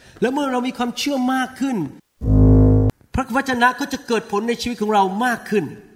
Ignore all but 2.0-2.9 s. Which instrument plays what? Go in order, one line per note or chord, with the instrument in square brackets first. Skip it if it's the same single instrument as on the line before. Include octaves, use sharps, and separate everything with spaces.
[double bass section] G#1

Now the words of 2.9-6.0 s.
พระวจนะก็จะเกิดผลในชีวิตของเรามากขึ้น